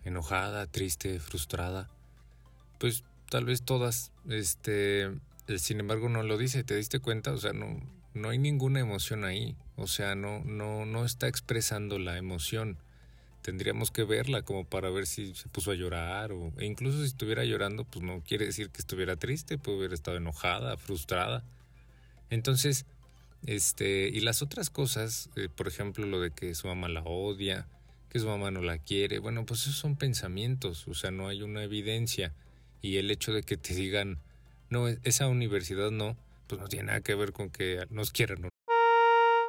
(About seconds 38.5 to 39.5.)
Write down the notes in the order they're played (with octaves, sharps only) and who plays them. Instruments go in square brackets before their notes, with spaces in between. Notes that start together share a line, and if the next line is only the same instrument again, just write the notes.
[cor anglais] A#4